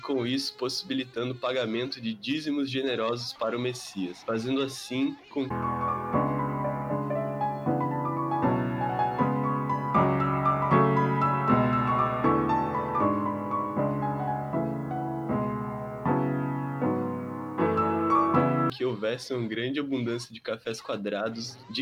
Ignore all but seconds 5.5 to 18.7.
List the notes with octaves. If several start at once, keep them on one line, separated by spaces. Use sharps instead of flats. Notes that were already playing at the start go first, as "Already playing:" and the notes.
Already playing: E2 B2 G#3
C#6
C#6
D6
C#2 C#3 G#3 B3 D4 C#6
B5
D5
C#3 G#3 D4
D5
E5
G#5
C#3 E3 B3 D4 F#5
B5
A5
D6
C#6
G#5
C#2 B2 F#3 C#4 E4 A5
G#5
F#5
G#5
C#3 G#3 B3 B5
C#6
B5
C#2 C#3 F#3 D6
E6
D6
B5
C#3 F#3 A3 C#6
B5
E6
C#2 B2 G#3 E6
E6
C#6
D6
E2 D3 A3 E4 C#6
A5
B5
D6
G#2 G#3 D4 C#6
B5
C#6
C#2 C#3 G#3 D4
G#5
F#5
G#5
D2 C#3 E3 E5
F#5
C#2 B2 G#3
C#3 F#3 B3 E4 A5
G#2 F#3 B3
F#2 E3 A3 E4
E6
C#6
D6
C#3 E3 B3 E4 E6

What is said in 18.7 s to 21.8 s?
que houvesse uma grande abundância de cafés quadrados de